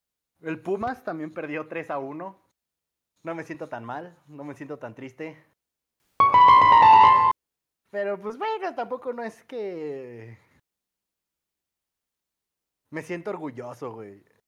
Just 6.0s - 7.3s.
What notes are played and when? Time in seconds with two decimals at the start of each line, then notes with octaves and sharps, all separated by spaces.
6.20 C#6
6.34 B5
6.48 C6
6.62 B5
6.72 A#5
6.82 A5
6.93 B5
7.04 C6